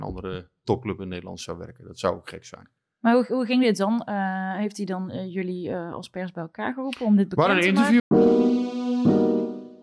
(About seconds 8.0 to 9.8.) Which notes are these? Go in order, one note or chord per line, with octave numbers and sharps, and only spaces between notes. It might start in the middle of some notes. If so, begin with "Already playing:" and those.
G3 A#3 B3 D#4 F#4 A#4
G3 A#3 D#4 F#4 A#4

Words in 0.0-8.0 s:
een andere topclub in Nederland zou werken. Dat zou ook gek zijn. Maar hoe, hoe ging dit dan? Eh, heeft hij dan eh, jullie eh, als pers bij elkaar geroepen om dit bekend een te interview.